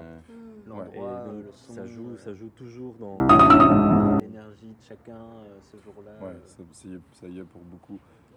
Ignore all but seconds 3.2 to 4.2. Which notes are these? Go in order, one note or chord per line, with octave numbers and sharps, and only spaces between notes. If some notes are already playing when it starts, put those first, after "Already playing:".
Already playing: C2
A1 D#6
D#6
A1 E6
D#6
G#2
G#2